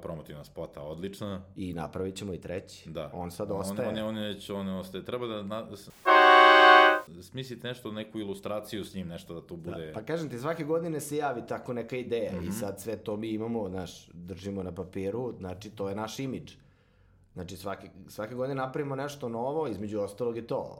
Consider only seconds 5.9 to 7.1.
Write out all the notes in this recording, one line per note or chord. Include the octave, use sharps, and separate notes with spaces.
D#4 F#4 G4 C5 C#5 F#5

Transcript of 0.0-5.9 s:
promotivna spota, odlično. I napravit ćemo i treći. Da. On sad ostaje. On, on, on, već, on ostaje. Treba da na,